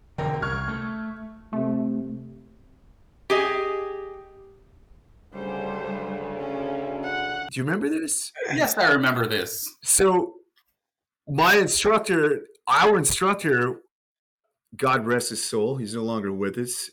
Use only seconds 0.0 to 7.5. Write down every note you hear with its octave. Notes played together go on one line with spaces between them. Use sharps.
E1 D3 A#4 G5
C2 C#6 F6 G#6
A3
C3 A3
G4 G#4 D#5
D2 C#3 G3 C5
C#4
F#5